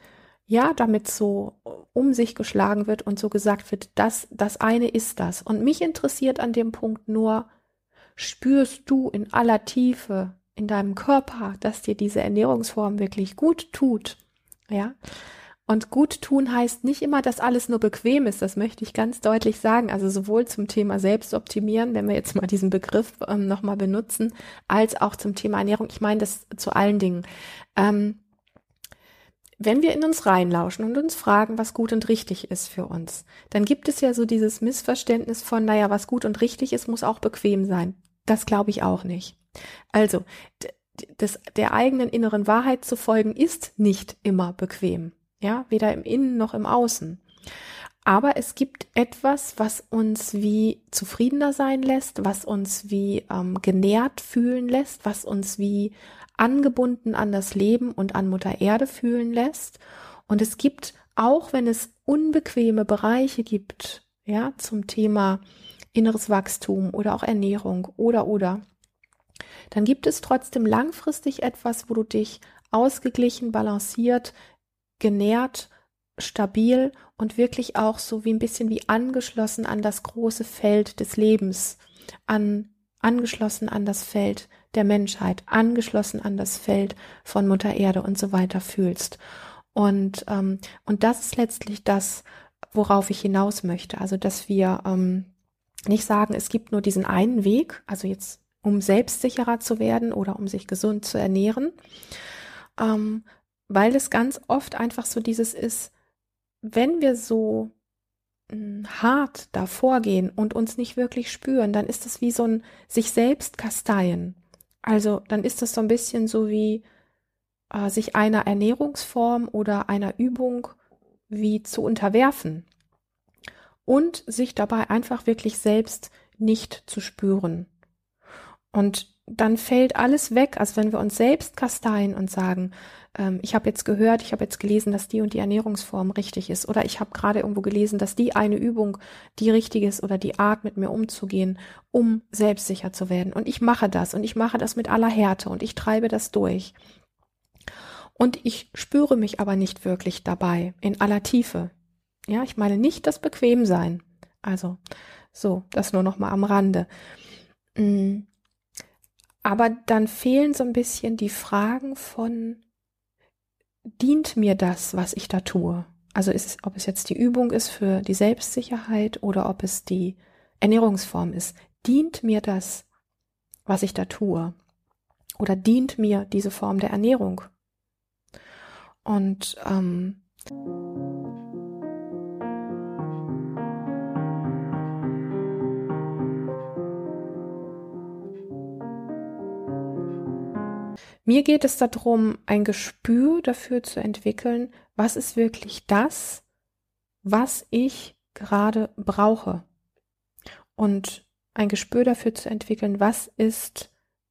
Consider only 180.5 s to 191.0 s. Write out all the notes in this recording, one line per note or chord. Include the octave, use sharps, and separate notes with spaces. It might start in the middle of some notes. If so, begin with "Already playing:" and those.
Already playing: C#3 A#3 C#4
F3
C#3
A#3
F3
D#4
F3
A#3
F3
D#3
C3
A#3
C#4
D#3
C3
D#3
C3
G3
C3
D#3
C3
C4
F3
D#4
F3
C4
F3
G3
C#3
A#3
D#4
G3
C#3
F3
C3
G#3